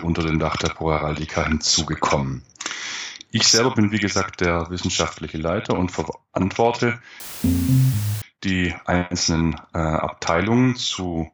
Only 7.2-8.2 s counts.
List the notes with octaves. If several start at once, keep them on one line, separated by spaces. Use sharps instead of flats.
F2 A#3 C4
C3
G#2